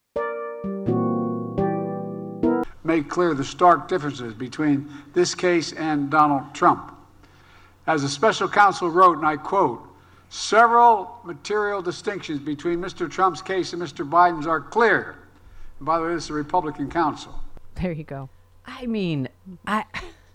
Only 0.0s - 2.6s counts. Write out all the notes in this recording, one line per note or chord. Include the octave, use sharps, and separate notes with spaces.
A#4 D5
G3
A#2 E3 A#3 C4 F#4
E3 G3 G4 D5
B3 E4 A#4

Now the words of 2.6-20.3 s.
make clear the stark differences between this case and Donald Trump. As the special counsel wrote, and I quote, several material distinctions between Mr. Trump's case and Mr. Biden's are clear. And by the way, this is a Republican counsel. There you go. I mean, I.